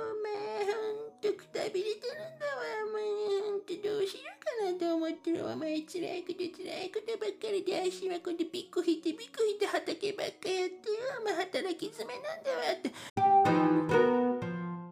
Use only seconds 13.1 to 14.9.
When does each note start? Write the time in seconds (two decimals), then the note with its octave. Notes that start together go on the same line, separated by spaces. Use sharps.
13.17 G4
13.45 E3 F3 D#4
13.89 B3 F#4 A#4
14.42 F3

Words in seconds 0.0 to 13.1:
まあ、ほんとくたびれてるんだわ。もう、ほんとどうしようかなと思ってるお前、辛いこと辛いことばっかりで、足はこうでピッコ引いてピッコ引いて畑ばっかやってよ。まあ、働き詰めなんだわって。